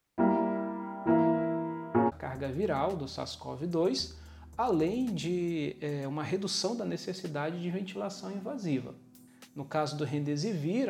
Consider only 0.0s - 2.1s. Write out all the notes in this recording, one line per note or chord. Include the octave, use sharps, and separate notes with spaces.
G3 A#3 E4
E3 A#3 E4
A#2 A#3 C#4 G#4